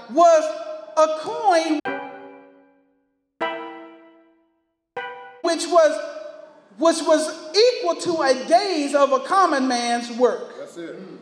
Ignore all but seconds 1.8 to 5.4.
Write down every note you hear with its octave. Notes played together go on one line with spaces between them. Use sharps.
C#4 G4 B4 G5
E4 A#4 E5 G5 B5
B4 G5 B5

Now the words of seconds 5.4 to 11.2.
which was, which was equal to a day's of a common man's work That's it.